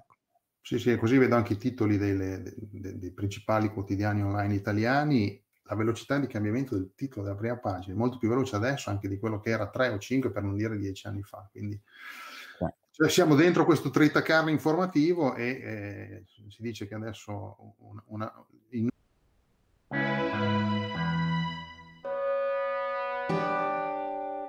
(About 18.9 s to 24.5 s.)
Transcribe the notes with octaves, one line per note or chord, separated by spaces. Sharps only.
C#2 C#4 E4 B4
G#2 B5
E2
B3 C#5
D4 G4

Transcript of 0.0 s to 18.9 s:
Ecco. Sì, sì, così vedo anche i titoli delle, dei, dei principali quotidiani online italiani. La velocità di cambiamento del titolo della prima pagina è molto più veloce adesso anche di quello che era 3 o 5 per non dire 10 anni fa. Quindi cioè, siamo dentro questo tritacarne informativo e eh, si dice che adesso una, una, in